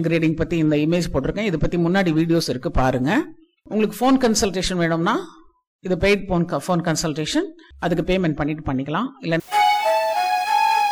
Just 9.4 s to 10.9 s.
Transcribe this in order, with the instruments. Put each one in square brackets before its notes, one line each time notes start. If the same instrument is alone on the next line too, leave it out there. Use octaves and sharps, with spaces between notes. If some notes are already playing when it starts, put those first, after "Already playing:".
[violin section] F#5 [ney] G#5
[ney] E5 [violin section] A5
[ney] F#5 [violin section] G#5
[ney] A5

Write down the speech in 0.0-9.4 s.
கிரேடிங் பத்தி இந்த இமேஜ் போட்டிருக்கேன். இதை பத்தி முன்னாடி வீடியோஸ் இருக்கு பாருங்க. உங்களுக்கு ஃபோன் கன்சல்டேஷன் வேணும்னா இது பெய்ட் ஃபோன் ஃபோன் கன்சல்டேஷன் அதுக்கு பேமெண்ட் பண்ணிட்டு பண்ணிக்கலாம். இல்ல